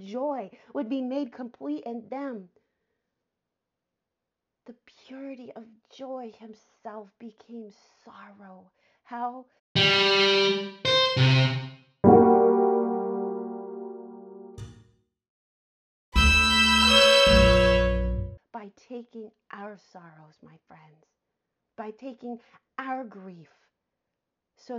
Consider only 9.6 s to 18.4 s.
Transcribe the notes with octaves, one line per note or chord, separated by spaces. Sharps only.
G3
C5
C3
G3 A#3 F#4
D2 B5 E6 G6
B4 C#5
A#1 F#2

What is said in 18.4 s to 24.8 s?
By taking our sorrows, my friends, by taking our grief, so